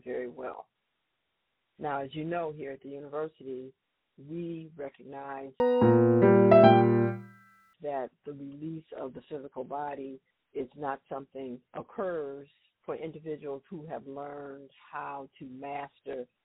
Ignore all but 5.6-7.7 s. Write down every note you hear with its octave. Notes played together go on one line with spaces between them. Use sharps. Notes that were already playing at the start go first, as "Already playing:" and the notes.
Already playing: B3 A#5
A#2
G3
E5
A#2 G5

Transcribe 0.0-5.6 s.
very well now as you know here at the university we recognize